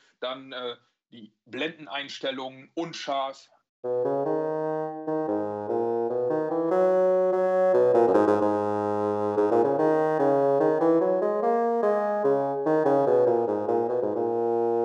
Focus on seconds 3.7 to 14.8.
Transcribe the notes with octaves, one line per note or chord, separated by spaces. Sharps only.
B2
C#3
D#3
D#3
G#2
A#2
B2
D#3
E3
F#3
F#3
B2
A#2
F#2
G#2
G#2
G#2
G#2
A#2
C#3
D#3
C#3
D#3
E3
F#3
G#3
A#3
G#3
C#3
D#3
C#3
B2
A#2
G#2
A#2
B2
G#2
A#2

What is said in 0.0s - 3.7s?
dann äh, die Blendeneinstellungen unscharf,